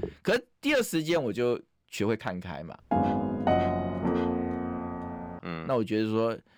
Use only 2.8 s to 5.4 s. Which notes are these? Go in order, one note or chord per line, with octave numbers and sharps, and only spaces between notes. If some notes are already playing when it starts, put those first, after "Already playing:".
G#1 F#2 D#3 G#3 B3 F5 G#5
F#1 F#2 F3 D#5 F#5
F2 F3 A#3